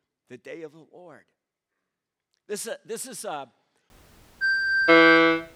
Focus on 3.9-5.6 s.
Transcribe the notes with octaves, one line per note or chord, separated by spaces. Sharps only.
G6
E3